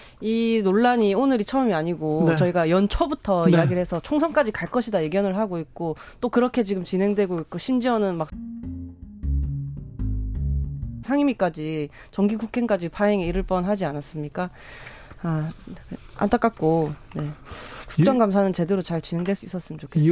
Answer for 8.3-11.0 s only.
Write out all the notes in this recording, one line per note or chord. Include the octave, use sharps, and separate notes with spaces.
A#3
F2
G#3
C#2
C#3
A1
G#1
C#2
C#3
A#2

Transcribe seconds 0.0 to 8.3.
이 논란이 오늘이 처음이 아니고 네. 저희가 연초부터 네. 이야기를 해서 총선까지 갈 것이다 예견을 하고 있고 또 그렇게 지금 진행되고 있고 심지어는 막